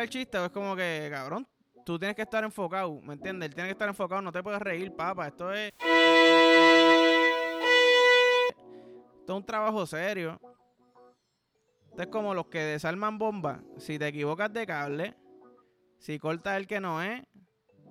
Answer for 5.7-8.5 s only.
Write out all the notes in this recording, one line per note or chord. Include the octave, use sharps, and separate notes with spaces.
E4 B4
B4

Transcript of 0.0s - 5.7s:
el chiste, o es como que, cabrón, tú tienes que estar enfocado, ¿me entiendes? Él tiene que estar enfocado, no te puedes reír, papá. Esto es